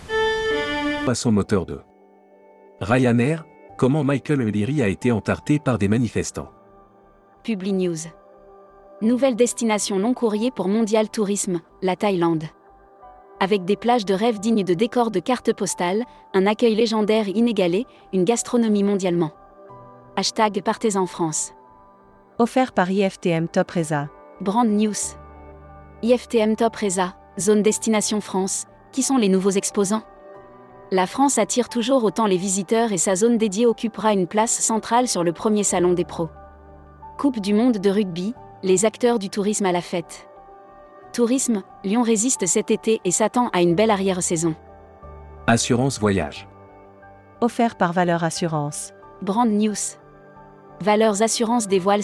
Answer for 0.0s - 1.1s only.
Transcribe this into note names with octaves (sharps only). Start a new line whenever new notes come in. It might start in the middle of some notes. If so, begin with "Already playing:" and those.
A4
D4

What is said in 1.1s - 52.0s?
à son moteur de Ryanair, comment Michael O'Leary a été entarté par des manifestants. Publi News. Nouvelle destination long courrier pour Mondial Tourisme, la Thaïlande. Avec des plages de rêve dignes de décors de cartes postales, un accueil légendaire inégalé, une gastronomie mondialement. Hashtag Partez en France. Offert par IFTM Top Reza. Brand News. IFTM Top Reza, zone destination France, qui sont les nouveaux exposants? La France attire toujours autant les visiteurs et sa zone dédiée occupera une place centrale sur le premier salon des pros. Coupe du monde de rugby, les acteurs du tourisme à la fête. Tourisme, Lyon résiste cet été et s'attend à une belle arrière-saison. Assurance voyage. Offert par Valeur Assurance. Brand News. Valeurs Assurance dévoile